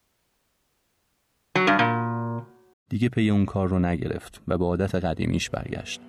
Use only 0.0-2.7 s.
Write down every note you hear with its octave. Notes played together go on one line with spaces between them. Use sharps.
F#3
G2
A#2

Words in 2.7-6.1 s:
دیگه پی اون کار رو نگرفت و به عادت قدیمیش برگشت.